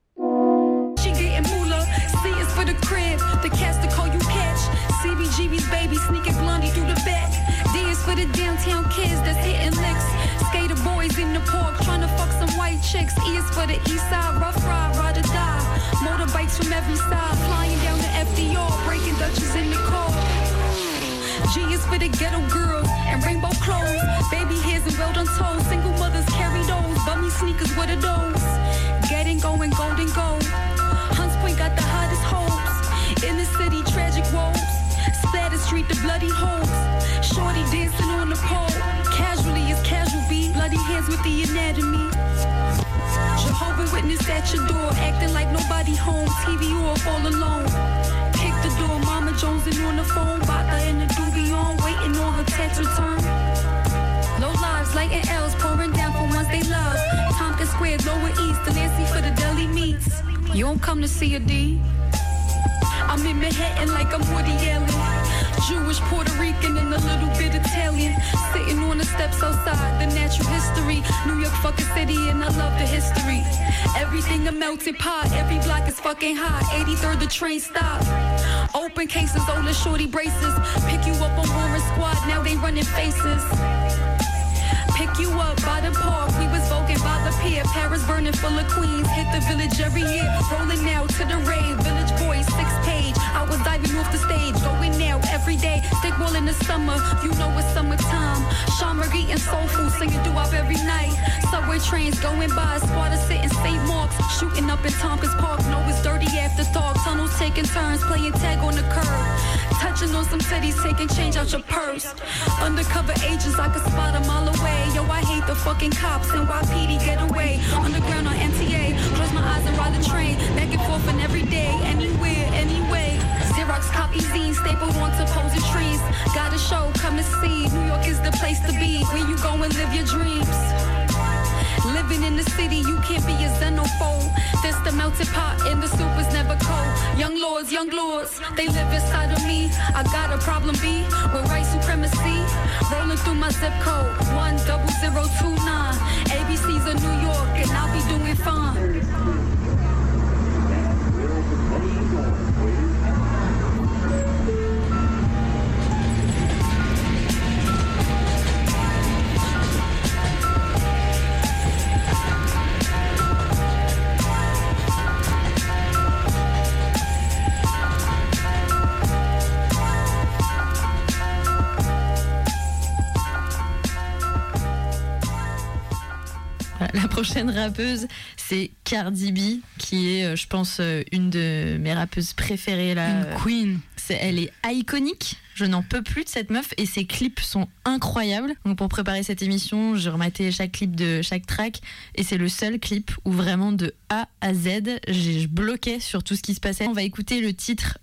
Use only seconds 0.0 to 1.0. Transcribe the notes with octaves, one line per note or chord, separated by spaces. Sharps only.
B3 D#4 F4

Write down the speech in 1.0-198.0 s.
she getting moolah. C is for the crib, the cast to call you catch. CBGB's baby sneaking blondie through the back. D is for the downtown kids that's hitting licks. Skater boys in the park trying to fuck some white chicks. E is for the east side, rough ride, ride or die. Motorbikes from every side, flying down the FDR, breaking Dutches in the car. G is for the ghetto girls and rainbow clothes. TV off all alone. Kick the door, Mama Jones and on the phone. Bata in the doobie on, waiting on her text return. Low lives, lighting L's, pouring down for ones they love. Tompkins Square, Lower East, the Nancy for the deli meats. You don't come to see a D. I'm in Manhattan like I'm Woody Allen. Jewish, Puerto Rican, and a little bit Italian. Sitting on the steps outside, the natural history. New York fucking city, and I love the history. Everything a melting pot, every block is fucking hot. 83rd, the train stop. Open cases, all the shorty braces. Pick you up on Warren Squad, now they running faces. Pick you up by the park, we was voguing by the pier. Paris burning full of queens, hit the village every year. Rolling out to the rave, village boys, six page. I was diving off the stage, going now every day. Stick wall in the summer, you know it's summertime. Sean Marie and Soul Food singing doo up every night. Subway trains going by, squatter sitting St. Mark's. Shooting up in Tompkins Park, know it's dirty after dark. Tunnels taking turns, playing tag on the curb. Touching on some cities, taking change out your purse. Undercover agents, I could spot a mile away. Yo, I hate the fucking cops and YPD get away. Underground on NTA, close my eyes and ride the train. Back and forth and every day, anywhere, anyway. Xerox copy zine stapled onto posing trees. Got a show, come and see. New York is the place to be. Where you go and live your dreams. Living in the city, you can't be a xenophobe. This the melting pot and the soup is never cold. Young lords, young lords, they live inside of me. I got a problem B with white supremacy. Rolling through my zip code, one double zero two nine. ABC's of New York, and I'll be doing fine. La prochaine rappeuse, c'est Cardi B, qui est, euh, je pense, euh, une de mes rappeuses préférées là. Une queen. Elle est iconique. Je n'en peux plus de cette meuf et ses clips sont incroyables. Donc pour préparer cette émission, j'ai rematé chaque clip de chaque track et c'est le seul clip où vraiment de A à Z, j'ai- je bloquais sur tout ce qui se passait. On va écouter le titre